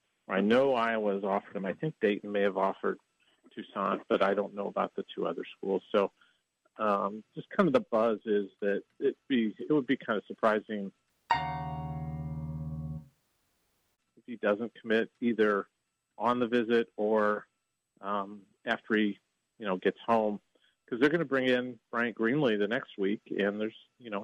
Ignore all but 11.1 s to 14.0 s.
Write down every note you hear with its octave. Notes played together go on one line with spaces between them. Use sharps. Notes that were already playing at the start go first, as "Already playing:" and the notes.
D#2 C#3 F5 F#5 A#5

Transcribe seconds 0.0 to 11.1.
I know Iowa's offered him. I think Dayton may have offered Toussaint, but I don't know about the two other schools. So um, just kind of the buzz is that it be it would be kind of surprising